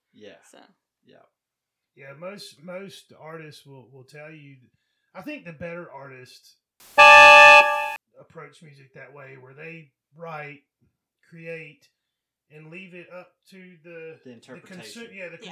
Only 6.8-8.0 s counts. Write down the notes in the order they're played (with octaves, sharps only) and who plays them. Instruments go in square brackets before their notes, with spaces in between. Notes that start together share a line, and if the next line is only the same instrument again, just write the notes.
[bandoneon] D5 G#5 A5